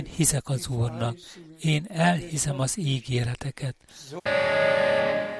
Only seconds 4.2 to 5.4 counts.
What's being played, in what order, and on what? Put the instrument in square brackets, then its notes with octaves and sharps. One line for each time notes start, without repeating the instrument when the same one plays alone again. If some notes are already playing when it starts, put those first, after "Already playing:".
[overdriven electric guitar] G#3 D4 [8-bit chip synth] C#5 D5